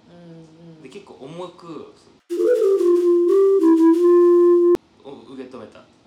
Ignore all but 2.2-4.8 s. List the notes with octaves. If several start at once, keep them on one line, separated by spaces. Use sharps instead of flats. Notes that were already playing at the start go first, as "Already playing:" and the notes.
F4
A4
B4
A4
G4
F4
F4
G4
E4
E4
F4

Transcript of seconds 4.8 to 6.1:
お受け止めた。